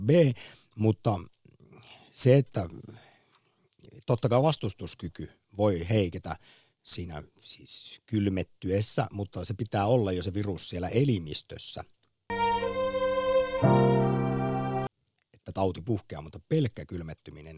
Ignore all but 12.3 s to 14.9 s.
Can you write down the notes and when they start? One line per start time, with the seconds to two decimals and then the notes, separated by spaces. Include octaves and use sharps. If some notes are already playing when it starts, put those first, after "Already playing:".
Already playing: G2 G3 A#4
12.67 C5
13.62 C2 C3 G3 A#3 F4 A#4
14.09 G4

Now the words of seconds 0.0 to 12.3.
B, mutta se, että totta kai vastustuskyky voi heiketä siinä siis kylmettyessä, mutta se pitää olla jo se virus siellä elimistössä,